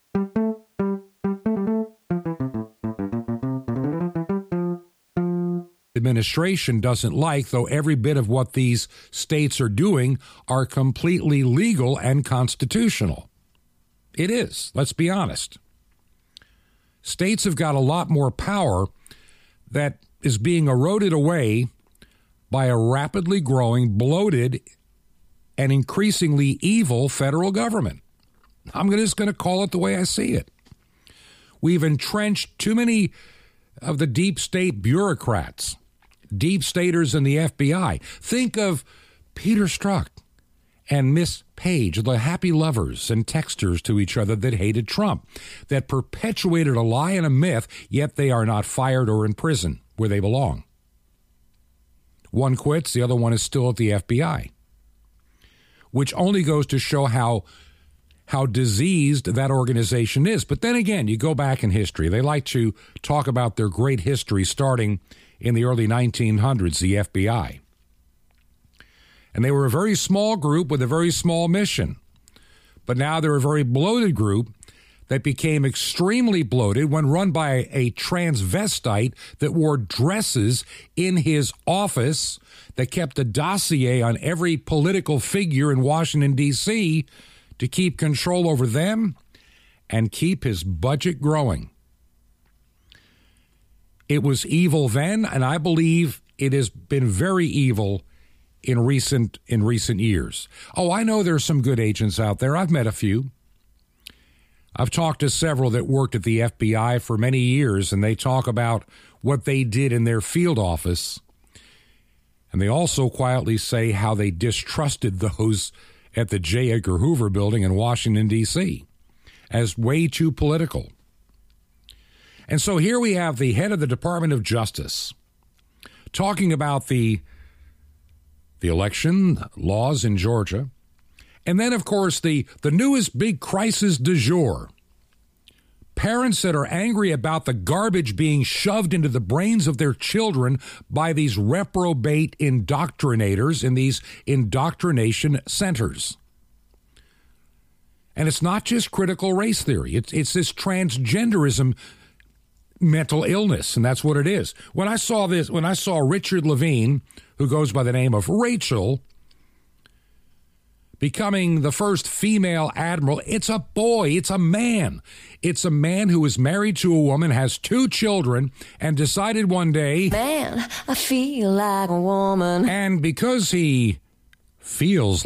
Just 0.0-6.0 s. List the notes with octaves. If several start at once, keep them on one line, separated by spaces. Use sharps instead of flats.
G3
A3
G3
G3
A3
G3
A3
F3
E3
C3
A2
A2
G2
A#2
A#2
C3
A#2
C3
D3
E3
F3
E3
G3
F3
F3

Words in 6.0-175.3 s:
administration doesn't like, though every bit of what these states are doing are completely legal and constitutional. It is, let's be honest. States have got a lot more power that is being eroded away by a rapidly growing, bloated, and increasingly evil federal government. I'm just going to call it the way I see it. We've entrenched too many of the deep state bureaucrats, deep staters in the FBI. Think of Peter Strzok and Miss Page, the happy lovers and texters to each other that hated Trump, that perpetuated a lie and a myth, yet they are not fired or in prison where they belong. One quits, the other one is still at the FBI, which only goes to show how how diseased that organization is. But then again, you go back in history. They like to talk about their great history starting in the early 1900s, the FBI. And they were a very small group with a very small mission. But now they're a very bloated group that became extremely bloated when run by a transvestite that wore dresses in his office that kept a dossier on every political figure in Washington, D.C to keep control over them and keep his budget growing. It was evil then, and I believe it has been very evil in recent in recent years. Oh, I know there's some good agents out there. I've met a few. I've talked to several that worked at the FBI for many years, and they talk about what they did in their field office. And they also quietly say how they distrusted those at the J. Edgar Hoover building in Washington, D.C., as way too political. And so here we have the head of the Department of Justice talking about the, the election laws in Georgia. And then, of course, the, the newest big crisis du jour Parents that are angry about the garbage being shoved into the brains of their children by these reprobate indoctrinators in these indoctrination centers. And it's not just critical race theory, it's, it's this transgenderism mental illness, and that's what it is. When I saw this, when I saw Richard Levine, who goes by the name of Rachel, becoming the first female admiral. It's a boy, it's a man. It's a man who is married to a woman, has two children, and decided one day, Man, I feel like a woman. And because he feels